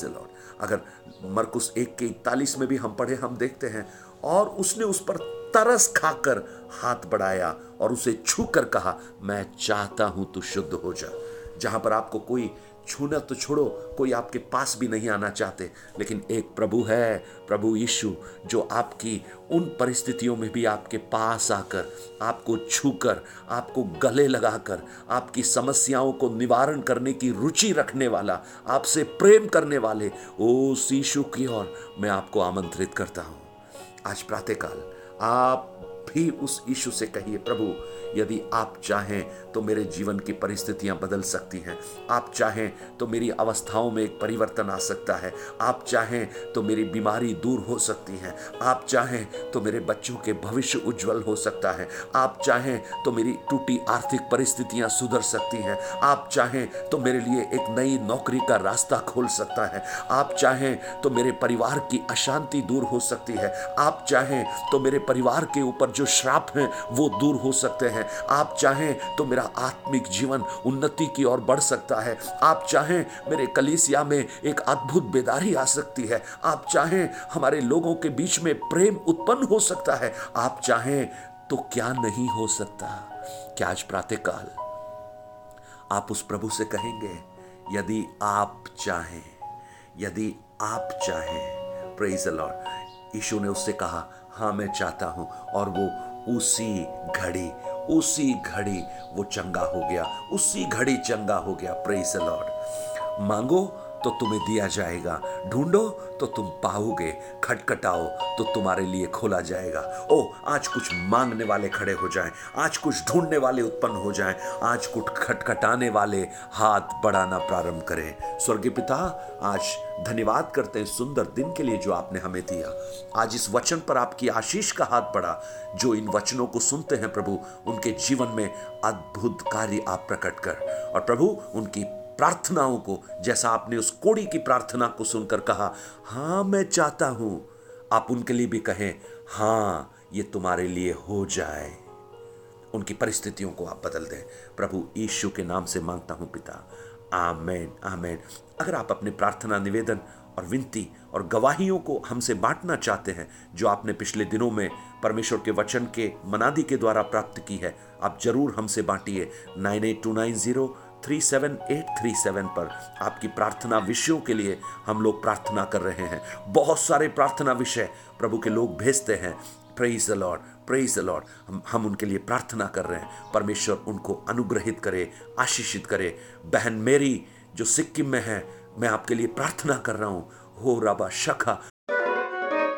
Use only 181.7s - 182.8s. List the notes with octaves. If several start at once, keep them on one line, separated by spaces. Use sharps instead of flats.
B4 D5
F4
F#4 B4
C5
F#4
C#5
D#4 D5
C#5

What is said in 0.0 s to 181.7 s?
लॉर्ड अगर मरकुस एक के इकतालीस में भी हम पढ़े, हम देखते हैं, और उसने उस पर तरस खाकर हाथ बढ़ाया और उसे छू कर कहा, मैं चाहता हूँ तू शुद्ध हो जा। जहाँ पर आपको कोई छूना तो छोड़ो, कोई आपके पास भी नहीं आना चाहते। लेकिन एक प्रभु है, प्रभु यीशु, जो आपकी उन परिस्थितियों में भी आपके पास आकर, आपको छूकर, आपको गले लगाकर, आपकी समस्याओं को निवारण करने की रुचि रखने वाला, आपसे प्रेम करने वाले, उस यीशु की ओर मैं आपको आमंत्रित करता हूँ। आज प्रातःकाल आप भी उस यीशु से कहिए, प्रभु, यदि आप चाहें तो मेरे जीवन की परिस्थितियाँ बदल सकती हैं। आप चाहें तो मेरी अवस्थाओं में एक परिवर्तन आ सकता है। आप चाहें तो मेरी बीमारी दूर हो सकती है। आप चाहें तो मेरे बच्चों के भविष्य उज्जवल हो सकता है। आप चाहें तो मेरी टूटी आर्थिक परिस्थितियाँ सुधर सकती हैं। आप चाहें तो मेरे लिए एक नई नौकरी का रास्ता खोल सकता है। आप चाहें तो मेरे परिवार की अशांति दूर हो सकती है। आप चाहें तो मेरे परिवार के ऊपर जो श्राप हैं, वो दूर हो सकते हैं। आप चाहें तो मेरा आत्मिक जीवन उन्नति की ओर बढ़ सकता है। आप चाहें मेरे कलीसिया में एक अद्भुत बेदारी आ सकती है। आप चाहें हमारे लोगों के बीच में प्रेम उत्पन्न हो सकता है। आप चाहें तो क्या नहीं हो सकता? क्या आज प्रातःकाल? आप उस प्रभु से कहेंगे, यदि आप चाहें, यदि आप चाहें प्रेज लॉर्ड यीशु ने उससे कहा हाँ मैं चाहता हूँ। और वो उसी घड़ी उसी घड़ी वो चंगा हो गया, उसी घड़ी चंगा हो गया। प्रेज लॉर्ड मांगो तो तुम्हें दिया जाएगा। ढूंढो तो तुम पाओगे। खटखटाओ तो तुम्हारे लिए खोला जाएगा। ओ आज कुछ मांगने वाले खड़े हो जाएँ। आज कुछ ढूँढने वाले उत्पन्न हो जाएँ। आज कुछ खटखटाने वाले हाथ बढ़ाना प्रारंभ करें। स्वर्गीय पिता, आज धन्यवाद करते हैं सुंदर दिन के लिए जो आपने हमें दिया। आज इस वचन पर आपकी आशीष का हाथ बढ़ा। जो इन वचनों को सुनते हैं प्रभु, उनके जीवन में अद्भुत कार्य आप प्रकट कर। और प्रभु, उनकी प्रार्थनाओं को, जैसा आपने उस कोड़ी की प्रार्थना को सुनकर कहा हाँ मैं चाहता हूँ। आप उनके लिए भी कहें हाँ ये तुम्हारे लिए हो जाए। उनकी परिस्थितियों को आप बदल दें। प्रभु यीशु के नाम से माँगता हूँ पिता। आमेन आमेन। अगर आप अपने प्रार्थना, निवेदन और विनती और गवाहियों को हमसे बांटना चाहते हैं, जो आपने पिछले दिनों में परमेश्वर के वचन के मनादी के द्वारा प्राप्त की है, आप ज़रूर हमसे बांटिए। Nine eight two nine zero three seven eight three seven पर आपकी प्रार्थना विषयों के लिए हम लोग प्रार्थना कर रहे हैं। बहुत सारे प्रार्थना विषय प्रभु के लोग भेजते हैं। Praise the lord praise the lord हम हम उनके लिए प्रार्थना कर रहे हैं। परमेश्वर उनको अनुग्रहित करे, आशीषित करे। बहन मेरी जो सिक्किम में है, मैं आपके लिए प्रार्थना कर रहा हूँ। हो रबा शखा,